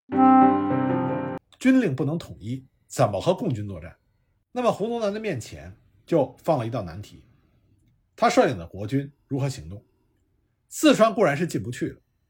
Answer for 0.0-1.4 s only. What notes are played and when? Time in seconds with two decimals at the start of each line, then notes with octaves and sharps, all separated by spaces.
0.12 G2 G3 C4
0.41 G2 G3
0.70 C3 C4
0.89 F3 F4
1.09 C3 C4